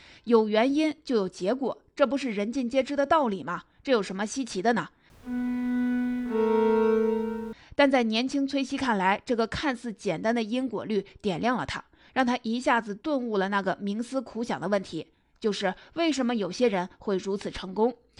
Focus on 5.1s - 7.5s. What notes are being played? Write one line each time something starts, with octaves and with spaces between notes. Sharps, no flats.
B3
A3 A#4